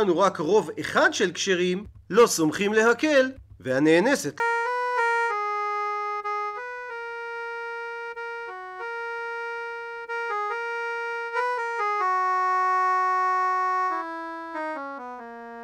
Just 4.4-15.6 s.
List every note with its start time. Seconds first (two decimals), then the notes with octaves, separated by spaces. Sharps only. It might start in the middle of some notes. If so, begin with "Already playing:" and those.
Already playing: A#4
4.65 B4
4.97 A#4
5.29 G#4
6.24 G#4
6.57 B4
6.89 A#4
8.16 A#4
8.48 F#4
8.79 A#4
10.08 A#4
10.30 G#4
10.50 A#4
11.35 B4
11.57 A#4
11.79 G#4
12.00 F#4
13.90 E4
14.54 D#4
14.75 C#4
14.97 B3
15.18 A#3